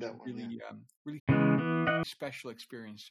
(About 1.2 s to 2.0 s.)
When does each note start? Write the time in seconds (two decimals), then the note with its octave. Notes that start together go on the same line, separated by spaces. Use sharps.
1.29 C#3 E3 G#3 B3
1.58 E3 B3
1.87 E3 D#5 F#5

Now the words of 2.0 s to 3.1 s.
special experience